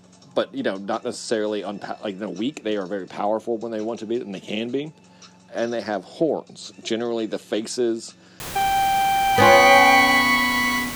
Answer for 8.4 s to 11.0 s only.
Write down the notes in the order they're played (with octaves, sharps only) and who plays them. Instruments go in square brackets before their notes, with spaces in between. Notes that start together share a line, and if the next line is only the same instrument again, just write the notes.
[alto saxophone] G5
[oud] B3 C#4 F4 [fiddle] B5 C#6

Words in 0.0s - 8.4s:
but you know, not necessarily unpa- like know, weak. They are very powerful when they want to be, and they can be. And they have horns. Generally, the faces